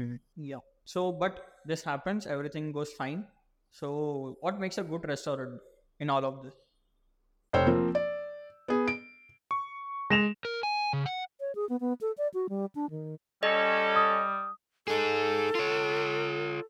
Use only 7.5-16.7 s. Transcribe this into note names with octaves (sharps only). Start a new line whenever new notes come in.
F1 C5 C#5 G5 E6
F3 A#3 C4
D5
B3 G#4
D7
C#6
G#3 A#6 E7 F7
A#4
G#5
C#3
F#5
C#5
G#4
B3
B3
A4
D5
F#4
G3
D4
D#3
G3 C#4 A4 D#5
D#6
D#4 G#4 A4
F4 C#5